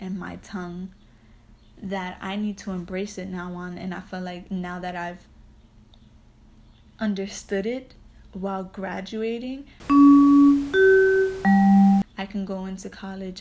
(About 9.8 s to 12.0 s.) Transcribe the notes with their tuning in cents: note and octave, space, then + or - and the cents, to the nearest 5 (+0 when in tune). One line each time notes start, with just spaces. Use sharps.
C#4 +35
G4 -40
G3 +5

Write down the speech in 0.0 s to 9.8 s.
and my tongue that i need to embrace it now on and i feel like now that i've understood it while graduating,